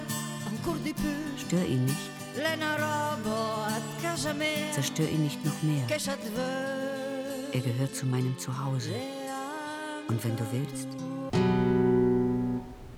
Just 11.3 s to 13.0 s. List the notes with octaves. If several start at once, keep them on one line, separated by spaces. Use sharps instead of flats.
B2 F#3 G3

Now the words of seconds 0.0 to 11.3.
di più Stör ihn nicht, mia zerstör ihn nicht noch mehr. Er gehört zu meinem Zuhause. Und wenn du willst,